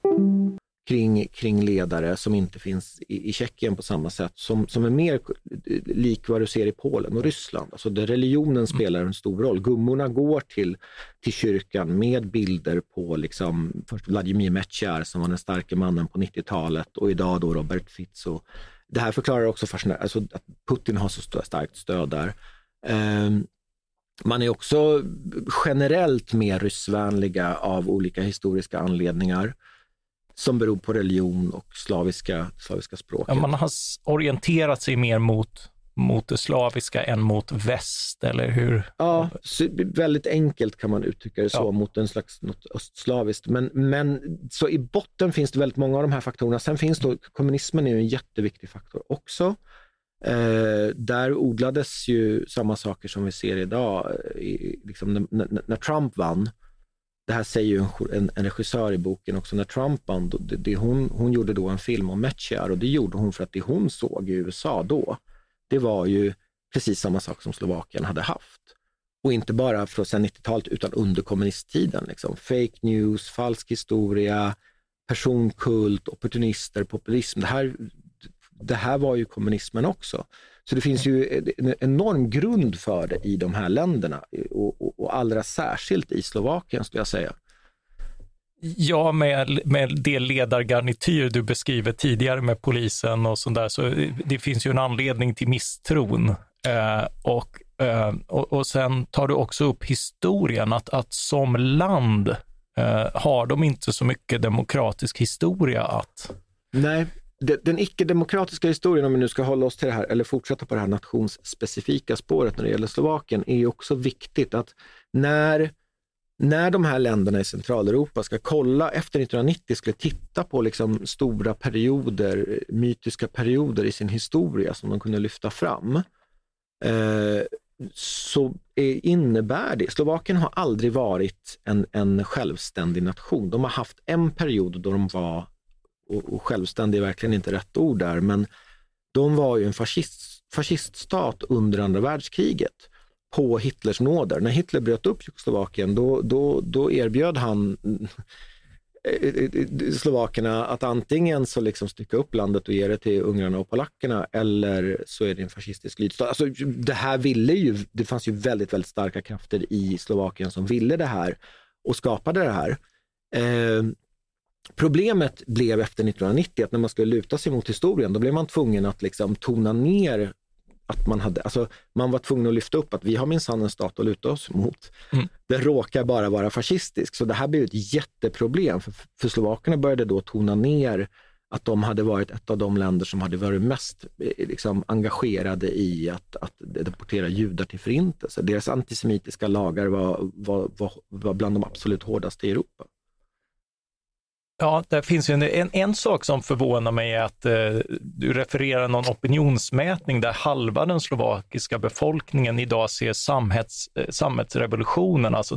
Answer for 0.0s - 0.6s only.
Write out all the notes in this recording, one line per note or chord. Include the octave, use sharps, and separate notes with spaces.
G4
E4
G3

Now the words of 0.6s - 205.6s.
kring, kring ledare som inte finns i, i Tjeckien på samma sätt, som, som är mer lik vad du ser i Polen och Ryssland. Alltså där religionen mm. spelar en stor roll. Gummorna går till, till kyrkan med bilder på liksom, först Vladimir Mečiar som var den starke mannen på 90-talet och idag då Robert Fico. Det här förklarar också alltså att Putin har så starkt stöd där. Um, man är också generellt mer ryssvänliga av olika historiska anledningar som beror på religion och slaviska, slaviska språk. Ja, man har orienterat sig mer mot, mot det slaviska än mot väst, eller hur? Ja, väldigt enkelt kan man uttrycka det så, ja. mot en slags något östslaviskt. Men, men så i botten finns det väldigt många av de här faktorerna. Sen finns då, kommunismen är ju en jätteviktig faktor också. Eh, där odlades ju samma saker som vi ser idag. Eh, I, liksom, när, när, Trump vann, det här säger ju en, en, en regissör i boken också, när Trump vann, det, det, hon, hon gjorde då en film om Mechiar och det gjorde hon för att det hon såg i USA då, det var ju precis samma sak som Slovakien hade haft. Och inte bara från 90-talet utan under kommunisttiden. Liksom. Fake news, falsk historia, personkult, opportunister, populism. Det här det här var ju kommunismen också. Så det finns ju en enorm grund för det i de här länderna och, och, och allra särskilt i Slovakien skulle jag säga. Ja, med, med det ledargarnityr du beskriver tidigare med polisen och sånt där, så det finns ju en anledning till misstron. Eh, och, eh, och, och sen tar du också upp historien, att, att som land eh, har de inte så mycket demokratisk historia att Nej, den icke-demokratiska historien, om vi nu ska hålla oss till det här, eller fortsätta på det här nationsspecifika spåret när det gäller Slovakien, är ju också viktigt att när, när de här länderna i Centraleuropa ska kolla, efter 1990, skulle titta på liksom stora perioder, mytiska perioder i sin historia som de kunde lyfta fram, eh, så är, innebär det, Slovakien har aldrig varit en, en självständig nation. De har haft en period då de var och, och självständig är verkligen inte rätt ord där, men de var ju en fascist, fasciststat under andra världskriget på Hitlers nåder. När Hitler bröt upp Tjeckoslovakien då, då, då erbjöd han eh, eh, slovakerna att antingen så liksom stycka upp landet och ge det till ungrarna och polackerna eller så är det en fascistisk lydstat. Alltså, det här ville ju, det fanns ju väldigt, väldigt starka krafter i Slovakien som ville det här och skapade det här. Eh, Problemet blev efter 1990 att när man skulle luta sig mot historien, då blev man tvungen att liksom tona ner att man hade, alltså man var tvungen att lyfta upp att vi har minsann en stat att luta oss mot. Mm. Det råkar bara vara fascistisk, så det här blev ett jätteproblem. För, för slovakerna började då tona ner att de hade varit ett av de länder som hade varit mest eh, liksom, engagerade i att, att deportera judar till förintelse. Deras antisemitiska lagar var, var, var, var bland de absolut hårdaste i Europa. Ja, det finns ju en, en, en, sak som förvånar mig är att eh, du refererar någon opinionsmätning där halva den slovakiska befolkningen idag ser samhälls, eh, samhällsrevolutionen, alltså